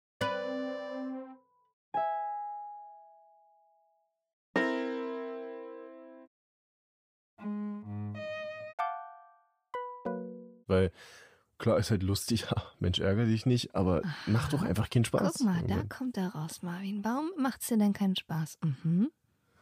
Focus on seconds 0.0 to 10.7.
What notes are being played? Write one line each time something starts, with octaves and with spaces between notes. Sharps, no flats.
C4 B4 D5
E5 G#5
C4 E4 A#4
G#3
G#2
D#5
F5 F#5 A5 D6 G6
B4 B5
F#3 A#3 B4